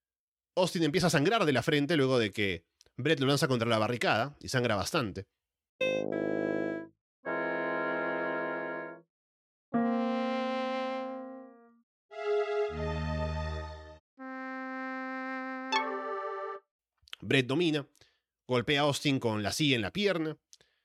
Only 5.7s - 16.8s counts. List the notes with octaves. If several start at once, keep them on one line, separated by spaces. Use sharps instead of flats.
G#1 C5
E4
E3 G#3 C4 F4 A#4 C#5
A#3 C4
G#4 E5 F5
D#2 D#5 A5
C4
G4 A4 D5 A5 C#6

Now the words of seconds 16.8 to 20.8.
Brett domina, golpea a Austin con la silla en la pierna.